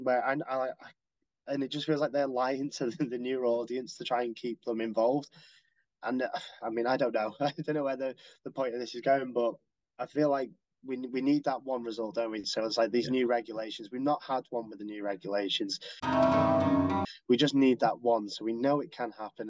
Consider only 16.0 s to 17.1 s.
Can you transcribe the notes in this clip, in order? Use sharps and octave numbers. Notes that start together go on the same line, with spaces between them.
E2 C3 E3 D#4
A3
G3
G2 D#3 A3
F#2 D#3
G3